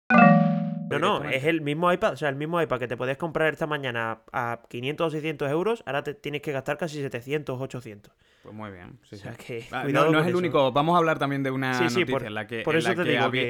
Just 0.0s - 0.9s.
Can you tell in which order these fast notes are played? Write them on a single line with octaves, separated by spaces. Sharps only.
A#3 F#3 G#3 E3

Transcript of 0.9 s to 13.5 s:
No, no, es el mismo iPad, o sea, el mismo iPad que te puedes comprar esta mañana a 500 o 600 euros, ahora te tienes que gastar casi 700 o 800. Pues muy bien. o sea que, ah, no, es el único. Vamos a hablar también de una noticia en la que,